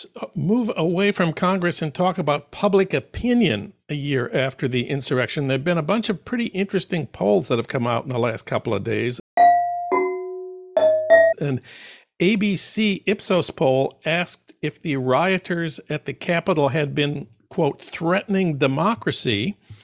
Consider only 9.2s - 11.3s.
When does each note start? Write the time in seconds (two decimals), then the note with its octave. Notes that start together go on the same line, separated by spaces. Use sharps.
9.37 F5
9.92 F#4
10.77 D#5
11.10 E5